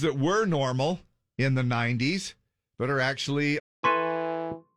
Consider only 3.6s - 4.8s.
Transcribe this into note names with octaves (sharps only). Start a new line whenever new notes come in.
E3 A4 B4 G#5 C6 C#6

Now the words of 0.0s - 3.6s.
that were normal in the 90s, but are actually